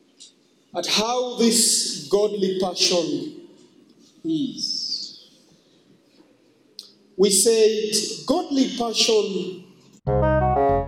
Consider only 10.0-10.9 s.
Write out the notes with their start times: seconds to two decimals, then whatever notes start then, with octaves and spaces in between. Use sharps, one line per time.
10.07 C2 G#2
10.22 D#4
10.41 F#4
10.56 C#3
10.69 F1